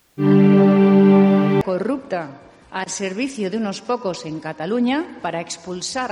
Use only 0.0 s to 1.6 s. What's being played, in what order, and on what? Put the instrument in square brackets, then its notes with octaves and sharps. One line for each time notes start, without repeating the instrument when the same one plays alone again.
[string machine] D3 G3 D4 G4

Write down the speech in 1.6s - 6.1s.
corrupta al servicio de unos pocos en Cataluña para expulsar